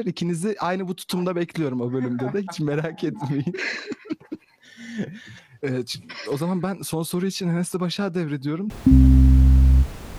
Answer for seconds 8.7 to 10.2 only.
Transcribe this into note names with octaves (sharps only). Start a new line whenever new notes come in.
C2 C4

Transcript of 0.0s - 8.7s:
İkinizi aynı bu tutumda bekliyorum o bölümde de. Hiç merak etmeyin. Evet, o zaman ben son soru için Enes'le Başak'a devrediyorum.